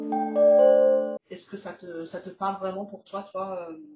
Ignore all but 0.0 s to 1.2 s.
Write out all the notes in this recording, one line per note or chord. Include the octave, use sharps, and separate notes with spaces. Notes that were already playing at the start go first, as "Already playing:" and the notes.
Already playing: A3 D4 A4
G5
D5
C5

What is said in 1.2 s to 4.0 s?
Est-ce que ça te ça te parle vraiment pour toi, toi?